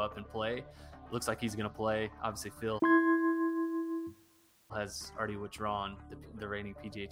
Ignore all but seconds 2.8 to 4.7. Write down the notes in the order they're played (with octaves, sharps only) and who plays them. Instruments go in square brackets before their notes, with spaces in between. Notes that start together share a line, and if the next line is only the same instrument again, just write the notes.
[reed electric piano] E4 C6 G#6